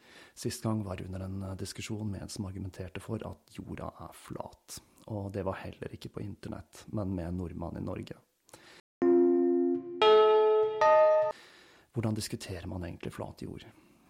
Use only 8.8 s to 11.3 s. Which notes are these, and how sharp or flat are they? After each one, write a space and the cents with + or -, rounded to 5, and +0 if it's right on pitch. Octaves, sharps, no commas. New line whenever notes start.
C4 +35 F4 +0
A4 -35 E5 -35
D#5 +0 A5 +0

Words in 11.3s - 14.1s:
Hvordan diskuterer man egentlig flat jord?